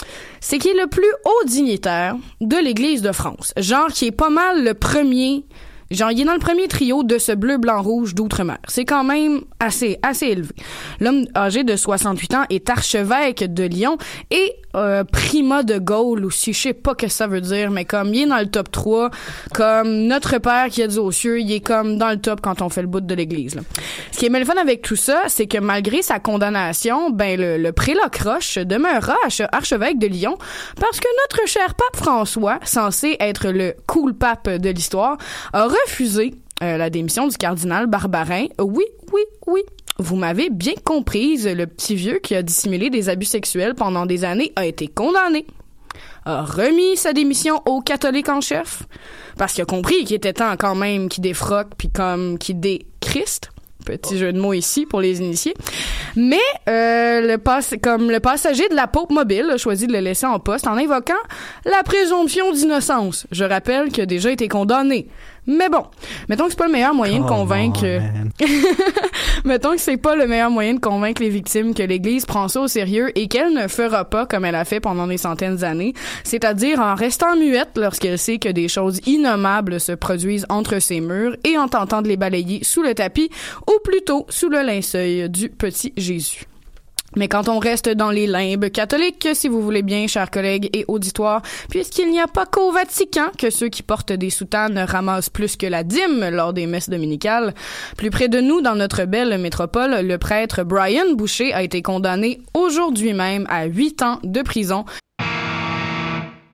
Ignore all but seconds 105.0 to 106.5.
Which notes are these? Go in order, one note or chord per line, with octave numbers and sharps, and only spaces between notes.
E3 A#3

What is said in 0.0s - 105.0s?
c'est qu'il est le plus haut dignitaire de l'Église de France. Genre, qui est pas mal le premier Genre, il est dans le premier trio de ce bleu, blanc, rouge d'outre-mer. C'est quand même assez, assez élevé. L'homme âgé de 68 ans est archevêque de Lyon et euh, prima de Gaulle aussi. Je sais pas que ça veut dire, mais comme il est dans le top 3, comme notre père qui a dit aux cieux, il est comme dans le top quand on fait le bout de l'église. Ce qui est mal avec tout ça, c'est que malgré sa condamnation, ben le, le prélat arche- archevêque de Lyon parce que notre cher pape François, censé être le cool pape de l'histoire, a refusé euh, la démission du cardinal Barbarin. Oui, oui, oui. Vous m'avez bien comprise, le petit vieux qui a dissimulé des abus sexuels pendant des années a été condamné a remis sa démission au catholique en chef parce qu'il a compris qu'il était temps quand même qu'il défroque puis comme qu'il dé triste. Petit jeu de mots ici pour les initiés. Mais euh, comme le passager de la Pope Mobile a choisi de le laisser en poste en invoquant la présomption d'innocence. Je rappelle qu'il a déjà été condamné. Mais bon, mettons que c'est pas le meilleur moyen de convaincre. mettons que c'est pas le meilleur moyen de convaincre les victimes que l'Église prend ça au sérieux et qu'elle ne fera pas comme elle a fait pendant des centaines d'années, c'est-à-dire en restant muette lorsqu'elle sait que des choses innommables se produisent entre ses murs et en tentant de les balayer sous le tapis ou plutôt sous le linceul du petit Jésus. Mais quand on reste dans les limbes catholiques, si vous voulez bien, chers collègues et auditoires, puisqu'il n'y a pas qu'au Vatican que ceux qui portent des soutanes ramassent plus que la dîme lors des messes dominicales, plus près de nous, dans notre belle métropole, le prêtre Brian Boucher a été condamné aujourd'hui même à huit ans de prison